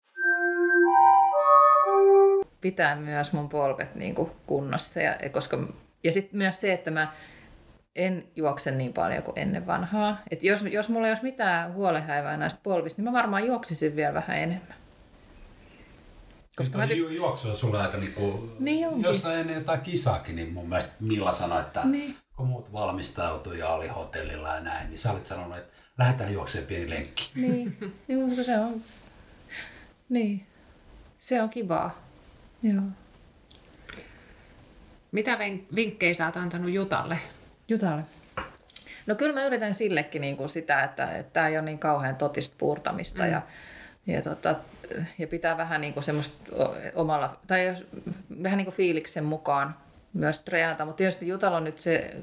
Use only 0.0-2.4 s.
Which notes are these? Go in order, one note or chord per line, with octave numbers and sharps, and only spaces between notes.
F4 G6
G5 A#5 B5
D5 C#6 D#6
G4 G5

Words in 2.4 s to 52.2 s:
pitää myös mun polvet niin kunnossa. Ja, koska, ja sitten myös se, että mä en juokse niin paljon kuin ennen vanhaa. Et jos, jos mulla ei olisi mitään huolehäivää näistä polvista, niin mä varmaan juoksisin vielä vähän enemmän. Koska mä ty- juoksua sulla aika niinku, niin jossain ennen jotain kisaakin, niin mun mielestä Milla sanoi, että niin. kun muut valmistautui ja oli hotellilla ja näin, niin sä olit sanonut, että lähdetään juoksemaan pieni lenkki. Niin, niin koska se on, niin, se on kivaa. Joo. Mitä vinkkejä sä oot antanut Jutalle? Jutalle? No kyllä mä yritän sillekin niin kuin sitä, että tämä ei ole niin kauhean totista puurtamista mm. ja, ja tota, ja pitää vähän niin kuin semmoista omalla, tai jos, vähän niin kuin fiiliksen mukaan myös treenata. Mutta tietysti Jutalla on nyt se,